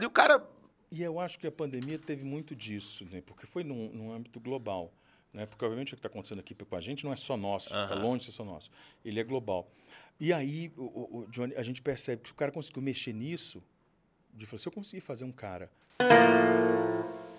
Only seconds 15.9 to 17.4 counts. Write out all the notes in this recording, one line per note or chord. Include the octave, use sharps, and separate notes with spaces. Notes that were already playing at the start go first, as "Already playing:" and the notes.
B3
A2 F3 A3 A#3